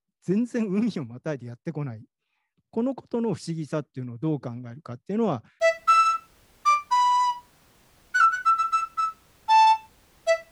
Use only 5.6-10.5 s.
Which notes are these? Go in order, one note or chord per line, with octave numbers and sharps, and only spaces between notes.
E5
E6
D6
B5
F#6
E6
F#6
E6
E6
E6
E6
A5
E5